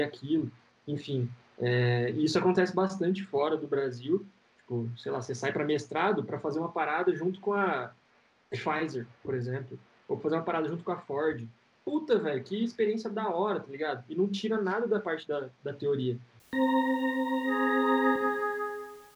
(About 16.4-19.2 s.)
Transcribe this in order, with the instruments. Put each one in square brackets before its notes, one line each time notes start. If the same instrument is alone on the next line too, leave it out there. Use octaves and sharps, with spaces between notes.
[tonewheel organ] C4 A#5
[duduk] G#4